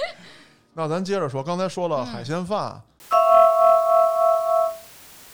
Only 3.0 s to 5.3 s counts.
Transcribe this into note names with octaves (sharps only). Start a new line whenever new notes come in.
E5 F5 C#6 E6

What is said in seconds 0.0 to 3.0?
那咱接着说，刚才说了嗯海鲜饭、